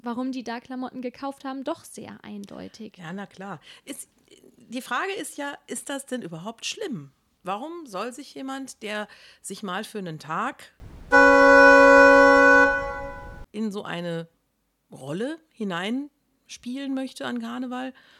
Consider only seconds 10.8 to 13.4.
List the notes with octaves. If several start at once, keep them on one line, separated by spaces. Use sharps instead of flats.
C#4 B4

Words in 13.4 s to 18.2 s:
in so eine Rolle hineinspielen möchte an Karneval,